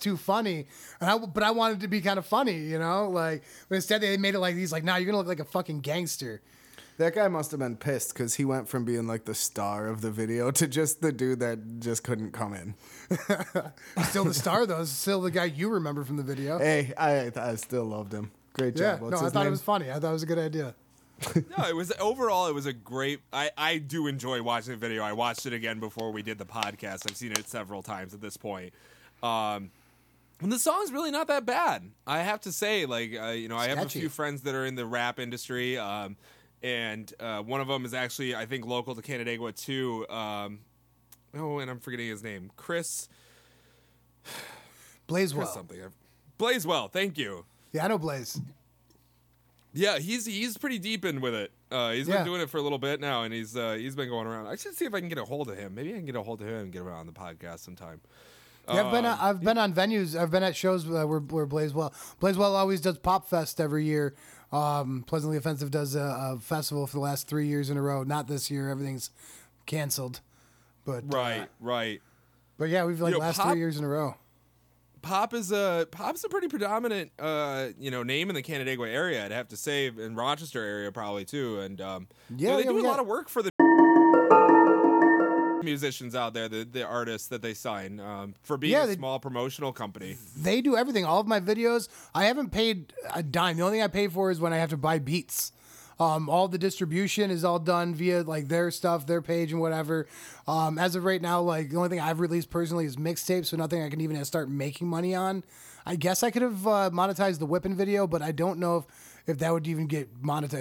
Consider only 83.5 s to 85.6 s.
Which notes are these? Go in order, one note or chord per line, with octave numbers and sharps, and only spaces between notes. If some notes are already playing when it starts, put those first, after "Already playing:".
E4
E4
E4
B4
A4 B4 A5
E4
B4
E4
E4
B4
E4